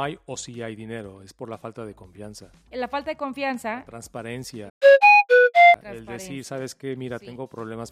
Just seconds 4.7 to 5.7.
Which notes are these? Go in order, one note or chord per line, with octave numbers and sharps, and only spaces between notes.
C#5
G#5
B4
F5